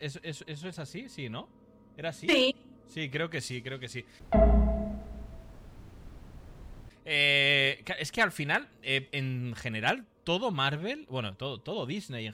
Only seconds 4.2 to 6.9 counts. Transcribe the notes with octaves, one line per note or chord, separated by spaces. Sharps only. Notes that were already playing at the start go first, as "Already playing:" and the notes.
A#1 G#3 E5